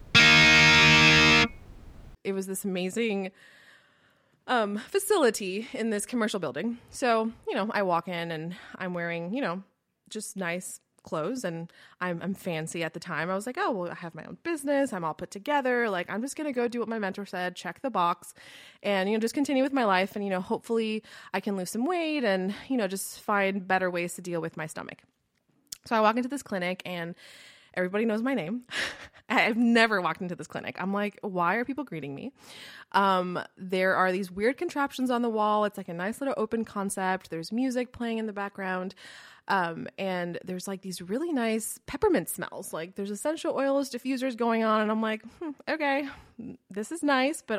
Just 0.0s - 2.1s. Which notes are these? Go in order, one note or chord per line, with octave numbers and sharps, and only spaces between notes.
A#3 D#4